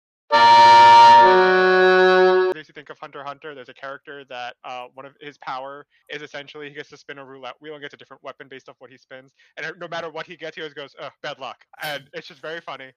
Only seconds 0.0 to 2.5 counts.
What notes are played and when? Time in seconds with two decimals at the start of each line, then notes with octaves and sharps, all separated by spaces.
0.33 A#4 D5
1.22 F#3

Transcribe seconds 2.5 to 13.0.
makes me think of Hunter Hunter. There's a character that uh, one of his power is essentially he gets to spin a roulette wheel and gets a different weapon based off what he spins, and no matter what he gets, he always goes, Ugh, "Bad luck," and it's just very funny.